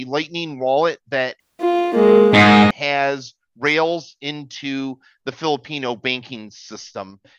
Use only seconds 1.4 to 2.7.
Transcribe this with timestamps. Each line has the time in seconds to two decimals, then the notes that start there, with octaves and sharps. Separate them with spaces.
1.61 F4
1.95 G#3 A#3
2.34 G#2 D#5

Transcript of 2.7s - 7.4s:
has rails into the Filipino banking system.